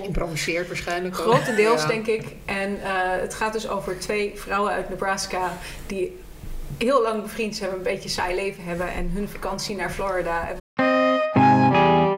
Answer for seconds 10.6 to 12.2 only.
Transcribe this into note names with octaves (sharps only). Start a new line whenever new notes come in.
C4 D#5
G#2 C3 G#5
E2 G3 G#4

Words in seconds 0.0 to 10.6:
Geïmproviseerd waarschijnlijk ook. Grotendeels, Ja. denk ik. En eh, het gaat dus over twee vrouwen uit Nebraska die heel lang bevriend zijn, een beetje saai leven hebben en hun vakantie naar Florida en